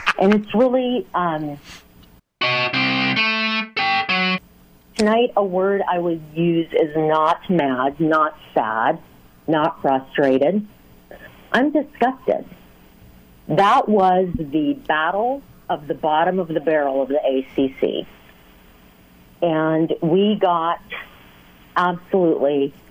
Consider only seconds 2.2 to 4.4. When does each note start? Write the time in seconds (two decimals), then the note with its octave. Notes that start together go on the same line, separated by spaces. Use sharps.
2.42 F#4 D#5
2.73 C2 C4
3.16 A3
3.77 A4 G5
4.09 F#3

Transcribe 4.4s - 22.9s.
tonight a word I would use is not mad, not sad, not frustrated. I'm disgusted. That was the battle of the bottom of the barrel of the ACC. And we got absolutely